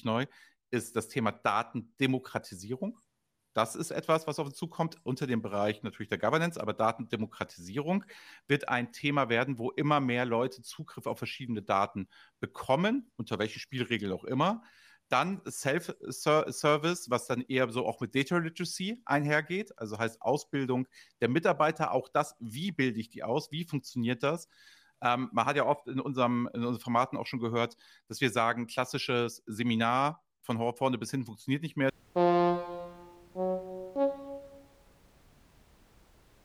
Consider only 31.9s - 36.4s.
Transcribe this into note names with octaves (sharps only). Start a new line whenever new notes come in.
F3
F#3
C#4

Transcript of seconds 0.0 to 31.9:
neu, ist das Thema Datendemokratisierung. Das ist etwas, was auf uns zukommt unter dem Bereich natürlich der Governance, aber Datendemokratisierung wird ein Thema werden, wo immer mehr Leute Zugriff auf verschiedene Daten bekommen, unter welchen Spielregeln auch immer. Dann Self-Service, was dann eher so auch mit Data Literacy einhergeht, also heißt Ausbildung der Mitarbeiter, auch das, wie bilde ich die aus, wie funktioniert das, ähm, man hat ja oft in, unserem, in unseren Formaten auch schon gehört, dass wir sagen, klassisches Seminar von vorne bis hin funktioniert nicht mehr.